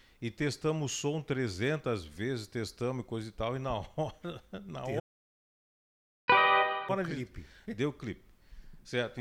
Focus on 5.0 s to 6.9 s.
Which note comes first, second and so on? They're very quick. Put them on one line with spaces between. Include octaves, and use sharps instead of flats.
B4 G4 D5 D#5